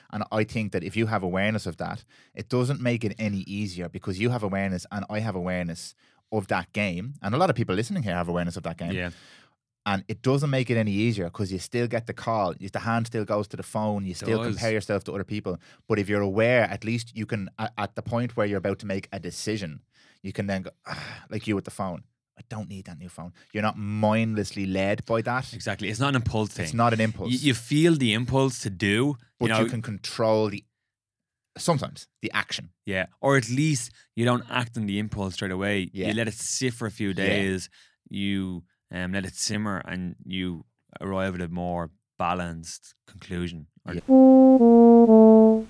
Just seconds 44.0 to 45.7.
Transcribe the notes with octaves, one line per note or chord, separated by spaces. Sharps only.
C4
A#3
A3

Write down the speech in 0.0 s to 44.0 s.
And I think that if you have awareness of that, it doesn't make it any easier because you have awareness and I have awareness of that game. And a lot of people listening here have awareness of that game yeah, and it doesn't make it any easier because you still get the call. The hand still goes to the phone. You still does. compare yourself to other people. But if you're aware, at least you can, at, at the point where you're about to make a decision, you can then go, "Ah," like you with the phone. I don't need that new phone. You're not mindlessly led by that. Exactly. It's not an impulse thing. It's not an impulse. You, you feel the impulse to do, but you know, you can control the sometimes the action. yeah, or at least you don't act on the impulse straight away. Yeah. You let it sit for a few days. Yeah. You um, let it simmer, and you arrive at a more balanced conclusion or Yeah.